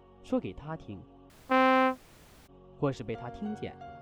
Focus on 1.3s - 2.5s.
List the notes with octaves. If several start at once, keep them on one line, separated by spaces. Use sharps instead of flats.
C4